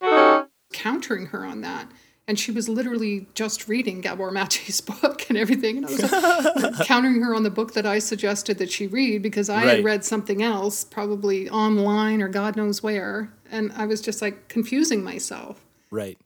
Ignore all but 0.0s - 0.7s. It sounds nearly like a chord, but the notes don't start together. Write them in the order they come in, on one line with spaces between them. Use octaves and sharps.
F#4 A4 D#4 C#4 G4